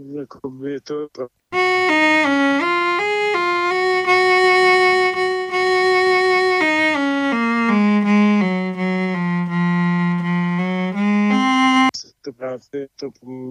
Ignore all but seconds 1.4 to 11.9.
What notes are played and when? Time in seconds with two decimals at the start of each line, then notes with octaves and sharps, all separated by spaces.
1.54 F#4
1.89 D#4
2.26 C#4
2.62 F4
2.99 G#4
3.34 F4
3.70 F#4
4.07 F#4
5.16 F#4
5.52 F#4
6.61 D#4
6.96 C#4
7.32 A#3
7.69 G#3
8.05 G#3
8.41 F#3
8.77 F#3
9.14 F3
9.49 F3
10.22 F3
10.59 F#3
10.95 G#3
11.31 C4